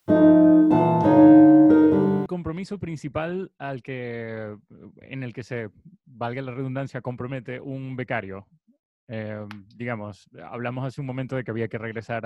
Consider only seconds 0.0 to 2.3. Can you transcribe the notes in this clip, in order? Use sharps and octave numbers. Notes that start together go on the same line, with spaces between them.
F3 A3 D#4
A#2 E3 F4 F#5 A5
D3 D#4 C#5 F5
D#4 A#4
D3 G3